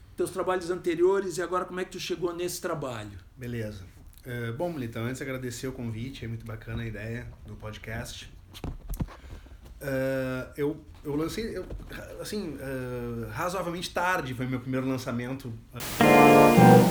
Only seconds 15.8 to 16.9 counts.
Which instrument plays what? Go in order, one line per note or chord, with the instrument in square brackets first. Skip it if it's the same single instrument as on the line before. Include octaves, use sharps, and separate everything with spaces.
[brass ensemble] G#2 D3 [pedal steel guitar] A#3 F4
[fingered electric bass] B2 F3 G3 [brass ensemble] B3 A#4 G5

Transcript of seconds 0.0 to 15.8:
teus trabalhos anteriores e agora como é que tu chegou nesse trabalho? Beleza. É, bom, Militão, antes agradecer o convite, é muito bacana a ideia do podcast. É, eu, eu lancei, eu, assim, é, razoavelmente tarde foi meu primeiro lançamento